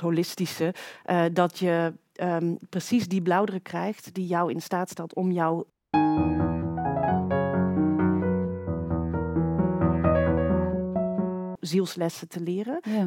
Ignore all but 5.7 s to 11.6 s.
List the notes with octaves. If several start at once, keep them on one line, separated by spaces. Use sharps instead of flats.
D#3 G#5
E2
E2
E2
F#5
C#3 G#5
E5
G#5
F#2 F#5
C#3 C#5
F#2
D#3
F#2
F#2 B4
F#2
E2
E2
E2 A#4
E3
F#3
E2
E2 D#5
C#5
E2 B4
C#5
F#3
F#3
F#3 E5
F#3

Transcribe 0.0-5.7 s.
holistische, eh, dat je ehm, precies die blauwdruk krijgt die jou in staat stelt om jouw